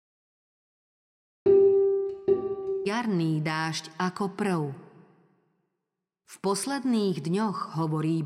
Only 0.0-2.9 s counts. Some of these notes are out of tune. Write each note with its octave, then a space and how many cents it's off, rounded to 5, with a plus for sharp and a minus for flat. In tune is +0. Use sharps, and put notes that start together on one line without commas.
G4 +5
G4 -20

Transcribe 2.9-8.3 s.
jarný dážď ako prv. V posledných dňoch, hovorí